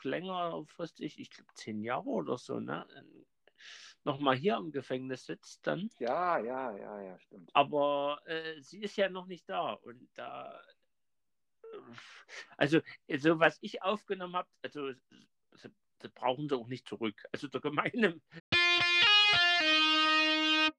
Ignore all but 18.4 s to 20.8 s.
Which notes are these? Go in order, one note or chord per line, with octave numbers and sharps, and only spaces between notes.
F4
F4
A#4
G#4
F4
D#4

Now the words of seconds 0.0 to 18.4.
längerfristig, ich glaube zehn Jahre oder so, ne, nochmal hier im Gefängnis sitzt dann. Ja, ja, ja, ja, stimmt. Aber äh, sie ist ja noch nicht da und da. Also, so was ich aufgenommen habe, also das brauchen sie auch nicht zurück. Also der gemeine